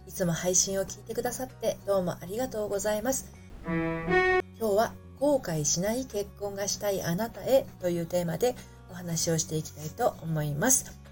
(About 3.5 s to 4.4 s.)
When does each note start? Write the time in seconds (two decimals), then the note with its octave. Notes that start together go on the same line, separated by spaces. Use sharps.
3.67 E3
4.10 F#4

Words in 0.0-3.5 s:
いつも配信を聞いてくださってどうもありがとうございます。